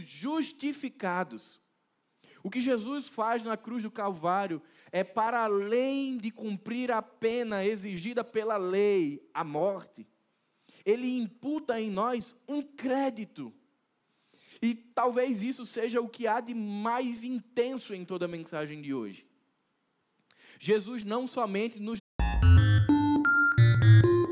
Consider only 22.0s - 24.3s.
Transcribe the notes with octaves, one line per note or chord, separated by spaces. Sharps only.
A1
F2
G#2
D4
F6
A#2
A2
F4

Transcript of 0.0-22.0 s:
justificados. O que Jesus faz na cruz do Calvário é para além de cumprir a pena exigida pela lei, a morte. Ele imputa em nós um crédito e talvez isso seja o que há de mais intenso em toda a mensagem de hoje. Jesus não somente nos